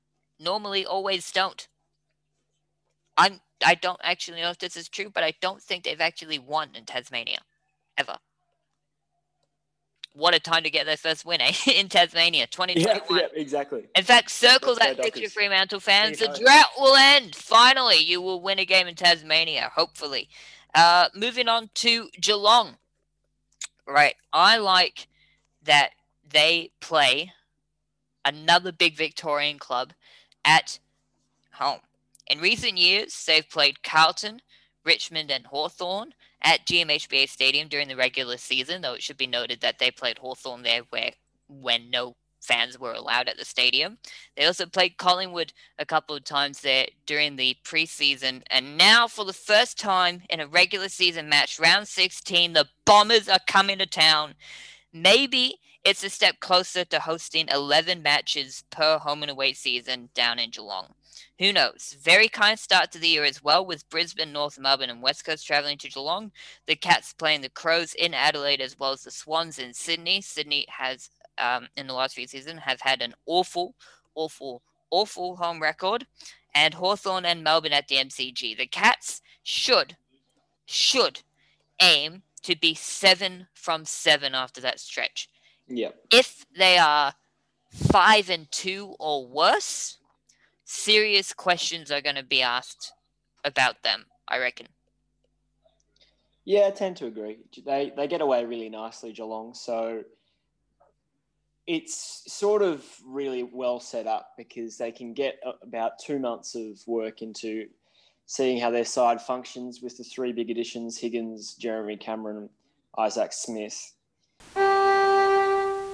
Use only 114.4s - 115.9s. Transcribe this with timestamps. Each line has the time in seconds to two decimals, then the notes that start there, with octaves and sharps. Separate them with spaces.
114.58 G4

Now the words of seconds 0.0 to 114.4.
normally always don't. I'm I don't actually know if this is true, but I don't think they've actually won in Tasmania ever. What a time to get their first win eh? in Tasmania, 2021. Yeah, yeah, exactly. In fact, circle That's that picture, Fremantle fans. The drought will end. Finally, you will win a game in Tasmania, hopefully. Uh, moving on to Geelong. Right. I like that they play another big Victorian club at home. In recent years, they've played Carlton, Richmond, and Hawthorn at GMHBA Stadium during the regular season, though it should be noted that they played Hawthorn there where when no fans were allowed at the stadium. They also played Collingwood a couple of times there during the preseason. And now, for the first time in a regular season match, round 16, the Bombers are coming to town. Maybe it's a step closer to hosting 11 matches per home and away season down in Geelong. Who knows? Very kind start to the year as well, with Brisbane, North Melbourne, and West Coast traveling to Geelong. The Cats playing the Crows in Adelaide as well as the Swans in Sydney. Sydney has, um, in the last few seasons, have had an awful, awful, awful home record. And Hawthorn and Melbourne at the MCG. The Cats should, should aim to be seven from seven after that stretch. Yeah. If they are five and two or worse, serious questions are going to be asked about them. I reckon. Yeah, I tend to agree. They they get away really nicely, Geelong. So it's sort of really well set up because they can get about two months of work into seeing how their side functions with the three big additions Higgins, Jeremy Cameron, Isaac Smith